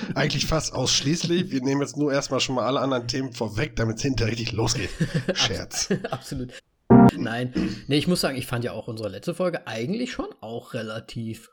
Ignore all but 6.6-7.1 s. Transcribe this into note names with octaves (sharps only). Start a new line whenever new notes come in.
C3 G3 A#3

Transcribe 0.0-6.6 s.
eigentlich fast ausschließlich. Wir nehmen jetzt nur erstmal schon mal alle anderen Themen vorweg, damit es hinterher richtig losgeht. Scherz. Absolut.